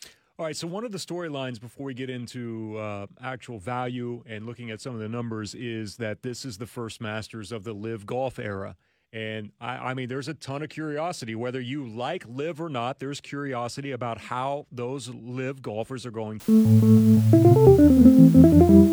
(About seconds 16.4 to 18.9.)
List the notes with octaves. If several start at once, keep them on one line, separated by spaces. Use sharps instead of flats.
A3
A2
A3
A2
A2
C3 E4
F4
C3
A4
E2 G4
D4
E2
C4
B3
A3 C4
E3
F2 C4
E4
F2 D4
F4
G3 E4